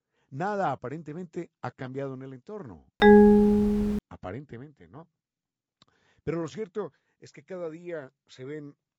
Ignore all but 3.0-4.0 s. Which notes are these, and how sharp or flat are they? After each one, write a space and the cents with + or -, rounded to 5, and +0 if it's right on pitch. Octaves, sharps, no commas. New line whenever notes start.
G#3 +0 G#4 +0